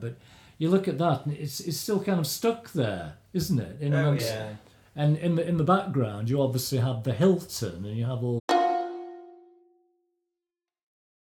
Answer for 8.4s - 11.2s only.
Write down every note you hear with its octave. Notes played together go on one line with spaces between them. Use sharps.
F4 F#4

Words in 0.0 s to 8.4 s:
But you look at that, and it's it's still kind of stuck there, isn't it? In Oh, amongst, yeah. And in the in the background, you obviously have the Hilton, and you have all